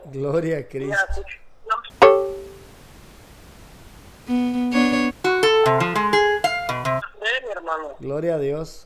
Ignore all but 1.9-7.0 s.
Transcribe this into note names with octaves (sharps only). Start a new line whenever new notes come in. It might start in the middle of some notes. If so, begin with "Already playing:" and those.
G4 A4 C#5
B3
B3 D4 C#5
F#4
A4
C3
F3
G#3
G#4
F5
B2
C3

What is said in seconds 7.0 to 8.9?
sé, mi hermano. Gloria a Dios.